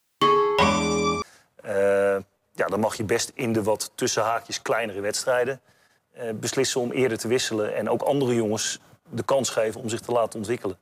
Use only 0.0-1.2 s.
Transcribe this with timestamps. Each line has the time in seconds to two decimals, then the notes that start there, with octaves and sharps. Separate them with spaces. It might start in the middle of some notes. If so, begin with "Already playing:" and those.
0.22 G#4 A4 C#6
0.58 E2 G#3 D4 C#5 B5 D6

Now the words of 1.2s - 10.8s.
Eh, ja, dan mag je best in de wat tussen haakjes kleinere wedstrijden... eh, beslissen om eerder te wisselen... en ook andere jongens de kans geven om zich te laten ontwikkelen.